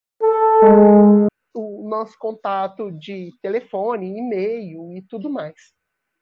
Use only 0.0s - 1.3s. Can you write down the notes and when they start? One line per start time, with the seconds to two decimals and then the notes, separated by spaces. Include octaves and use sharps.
0.22 A4
0.62 G#3